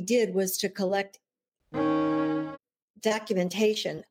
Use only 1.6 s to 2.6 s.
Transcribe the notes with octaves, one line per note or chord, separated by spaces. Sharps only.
D#3 C#4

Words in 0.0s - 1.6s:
did was to collect